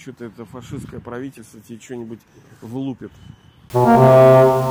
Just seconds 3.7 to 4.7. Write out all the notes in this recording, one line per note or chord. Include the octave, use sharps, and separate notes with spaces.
B2
A#3
C3